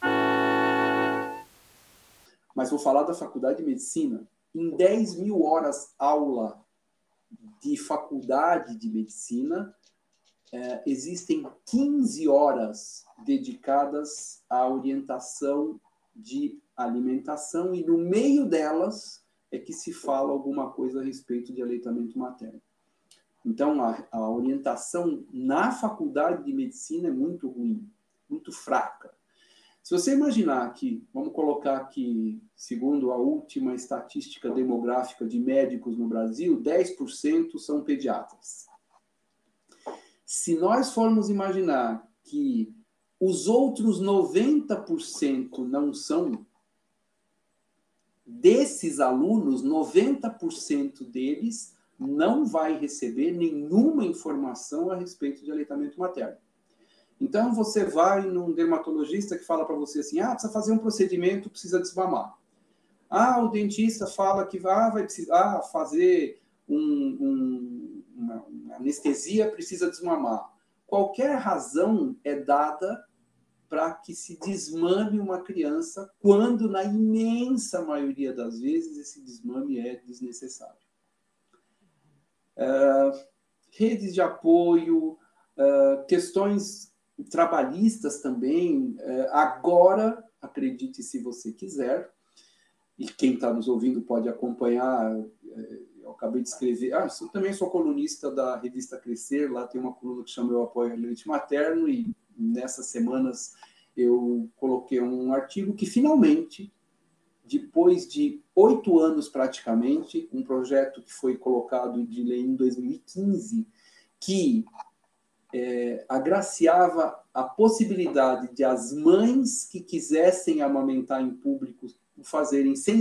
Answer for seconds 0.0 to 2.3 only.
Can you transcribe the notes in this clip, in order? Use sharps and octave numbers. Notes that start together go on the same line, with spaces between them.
A2 E3 C#4 F#4 A5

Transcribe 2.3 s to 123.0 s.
Mas vou falar da faculdade de medicina em 10 mil horas aula de faculdade de medicina, é, existem 15 horas dedicadas à orientação de alimentação e no meio delas é que se fala alguma coisa a respeito de aleitamento materno. Então, a, a orientação na faculdade de medicina é muito ruim, muito fraca. Se você imaginar que, vamos colocar aqui, segundo a última estatística demográfica de médicos no Brasil, 10% são pediatras. Se nós formos imaginar que os outros 90% não são, desses alunos, 90% deles não vai receber nenhuma informação a respeito de aleitamento materno. Então você vai num dermatologista que fala para você assim: ah, precisa fazer um procedimento, precisa desmamar. Ah, o dentista fala que ah, vai precisar fazer um, um, uma, uma anestesia, precisa desmamar. Qualquer razão é dada para que se desmame uma criança, quando na imensa maioria das vezes esse desmame é desnecessário. Uh, redes de apoio, uh, questões trabalhistas também. É, agora, acredite se você quiser, e quem está nos ouvindo pode acompanhar. É, eu acabei de escrever. Ah, eu também sou colunista da revista Crescer, lá tem uma coluna que chama Eu Apoio ao Leite Materno, e nessas semanas eu coloquei um artigo que finalmente, depois de oito anos praticamente, um projeto que foi colocado de lei em 2015, que é, agraciava a possibilidade de as mães que quisessem amamentar em público o fazerem sem